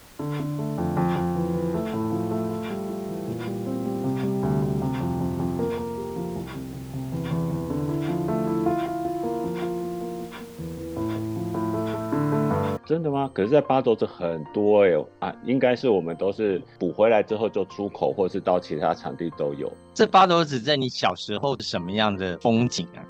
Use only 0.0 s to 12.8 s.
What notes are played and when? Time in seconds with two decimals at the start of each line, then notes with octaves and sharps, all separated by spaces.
0.19 D3
0.40 D3
0.58 A3
0.78 F2
0.97 F2
1.16 F2
1.35 E3
1.54 E3
1.74 A3
1.93 A2
2.12 F3
2.31 A3
2.50 F4
2.70 G3
2.89 F4
3.08 E3
3.28 A#2
3.47 G3
3.66 C4
3.86 G3
4.04 C3
4.23 G3
4.43 D2
4.62 D2
4.82 C3
5.01 F2
5.20 F2
5.40 F2
5.59 A#3
5.78 A#3
5.97 G4
6.16 F3
6.36 C2
6.54 C3
6.73 C3
6.94 C3
7.12 E2
7.31 E2
7.51 E2
7.70 D3
7.89 E4
8.08 F3
8.28 A3
8.47 E4
8.66 F4
8.86 F4
9.05 F4
9.23 A#3
9.44 F3
9.62 F4
9.82 A#3
10.01 A#3
10.19 A#3
10.40 A#3
10.58 E2
10.77 E3
10.97 A2
11.16 A2
11.36 F3
11.54 A2
11.74 A3
11.94 A3
12.12 D3
12.32 A3
12.51 G2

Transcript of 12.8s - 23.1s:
真的吗？可是，在八斗子很多哎啊，应该是我们都是补回来之后就出口，或者是到其他场地都有。这八斗子在你小时候什么样的风景啊？